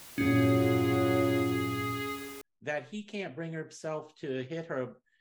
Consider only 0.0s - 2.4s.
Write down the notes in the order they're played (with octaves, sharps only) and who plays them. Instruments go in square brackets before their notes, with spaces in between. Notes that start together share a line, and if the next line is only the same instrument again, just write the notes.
[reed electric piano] E2 G2 A#2 [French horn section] F#3 F4 [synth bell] C#4 [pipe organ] G#4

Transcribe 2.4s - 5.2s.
that he can't bring himself to hit her